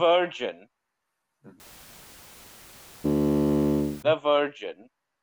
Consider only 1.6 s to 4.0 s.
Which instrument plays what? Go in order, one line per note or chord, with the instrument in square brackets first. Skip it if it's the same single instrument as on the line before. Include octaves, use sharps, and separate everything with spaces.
[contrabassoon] D2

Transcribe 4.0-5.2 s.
the Virgin.